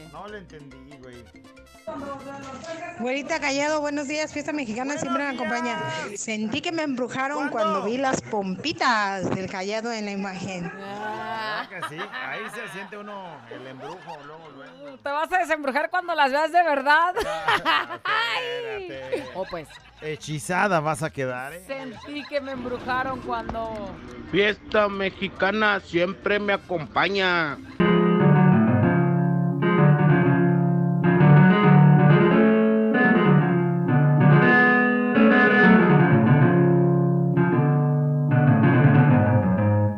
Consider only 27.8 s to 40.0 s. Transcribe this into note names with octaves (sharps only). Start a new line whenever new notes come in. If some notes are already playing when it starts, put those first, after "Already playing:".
Already playing: F3 G#3
D3 F#3
D3 F#3
A2
G#2 B2
C#3 F3
F3 G#3
D3 F#3
D3 F#3
C#3 F3
C#3 F3
C#3 F3
D3 F#3
F#3
G#3
D3 F#3
D3 F#3
F3 G#3
F3 G#3
A3 C#4
G#3 B3
F#3 A3
F3 G#3
D3 F#3
C#3 F3
B2 D3
D3 F#3
F3 G#3
G#3 B3
A3 C#4
G#3 B3
G#3 B3
F#3 A3
F3 G#3
D3 F#3
C#3 F3
A2 C#3
B2 D3
C#3 F3
C#3 F3
B2 D3
B2 D3
A2 C#3
C#3 F3
B2 D3
A2 C#3
B2 D3
G#2 B2
G#2
F#2
G#2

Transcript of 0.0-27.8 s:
No lo entendí, güey. Güerita Callado, buenos días. Fiesta mexicana siempre me acompaña. Sentí que me embrujaron cuando vi las pompitas del Callado en la imagen. Ah, ¿Verdad que sí? Ahí se siente uno el embrujo, luego, luego. te vas a desembrujar cuando las veas de verdad. Espérate. oh, pues. Hechizada vas a quedar, ¿eh? Sentí que me embrujaron cuando. Fiesta mexicana siempre me acompaña.